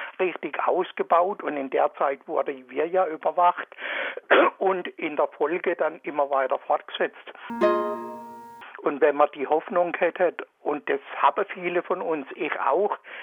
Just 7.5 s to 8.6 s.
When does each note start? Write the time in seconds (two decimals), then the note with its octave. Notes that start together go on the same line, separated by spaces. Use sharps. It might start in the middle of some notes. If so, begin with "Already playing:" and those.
Already playing: A#3
7.61 F4 G#4 D#5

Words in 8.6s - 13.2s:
Und wenn man die Hoffnung hätte, und das haben viele von uns, ich auch,